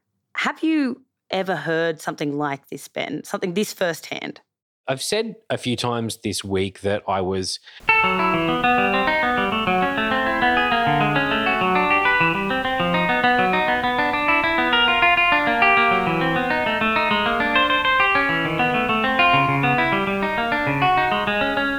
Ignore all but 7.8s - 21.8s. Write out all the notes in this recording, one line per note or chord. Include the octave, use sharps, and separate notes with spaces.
A4
F#3
E4
E3
B3
B3
G3
C4
D#4
B3
G3
A3
F#3
C#4
A3
C4
E4
B3
G#4
A#3
D3
G#3
C#4
A3
F#4
F#3
D4
G4
B4
E3
G3
C4
C4
F3
D#4
B3
B3
F#3
D#4
B3
B3
D4
D4
E4
E4
B3
A#4
F4
F4
F4
D4
A#3
G4
A#3
F#3
E3
C4
B3
D#4
A3
A3
D#4
G#3
A#3
D4
C5
C5
C5
G4
C#4
E3
D#3
B3
A3
A3
C4
F4
C#3
C#3
B3
E4
G3
G3
D#4
A#3
D4
C#3
F#4
D#4
G#3
G#3
C#4
C#4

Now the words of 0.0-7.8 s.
Have you ever heard something like this, Ben? Something this firsthand? I've said a few times this week that I was